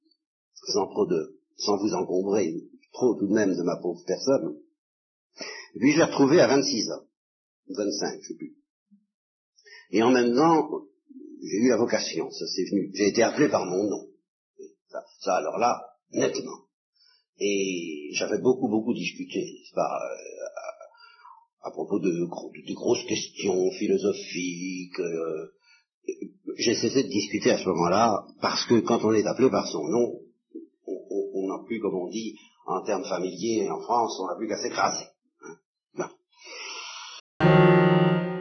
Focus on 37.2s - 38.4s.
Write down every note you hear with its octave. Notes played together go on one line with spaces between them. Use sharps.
D#3 F3 F#3